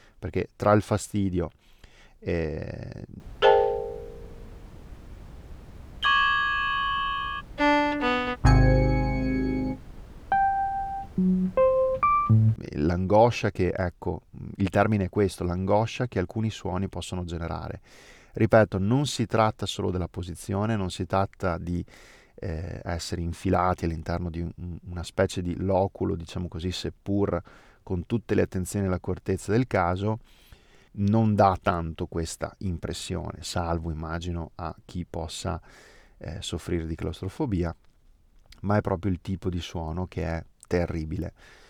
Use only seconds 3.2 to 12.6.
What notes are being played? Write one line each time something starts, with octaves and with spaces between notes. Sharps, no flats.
G#4 A#4 C5 D#5 G5 A5
C#6 D6 G#6 F#7 G7
D4
B3
G#1 C3 C4 G#5 C#7
G5
F#3
C5
D6
A2